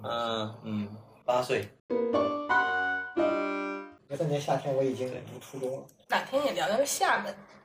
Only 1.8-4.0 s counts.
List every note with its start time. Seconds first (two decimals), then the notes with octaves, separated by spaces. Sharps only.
1.90 A#3 B3
2.13 D4 D5 C#6
2.49 F#2 F#5 B5 C6 F#6
3.17 G3 D4 F4 D#5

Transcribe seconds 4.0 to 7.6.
零三年夏天我已经读初中了。哪天也聊聊厦门。